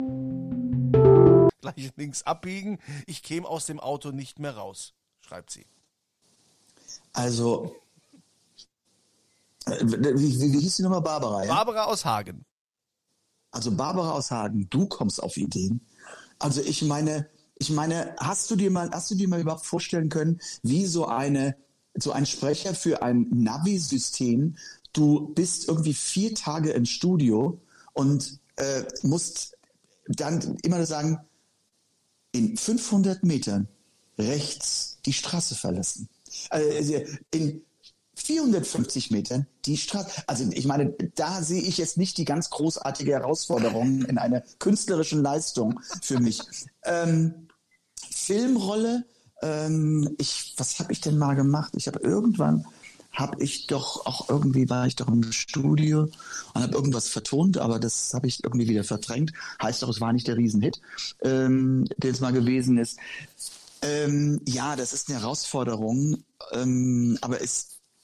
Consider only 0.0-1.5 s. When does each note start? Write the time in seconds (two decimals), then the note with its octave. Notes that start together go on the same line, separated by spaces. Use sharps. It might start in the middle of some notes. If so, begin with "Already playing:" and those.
Already playing: C4
0.09 C3
0.31 F3
0.52 B3
0.73 C3
0.94 C3 A4
1.05 G4
1.15 F3 F4
1.26 E4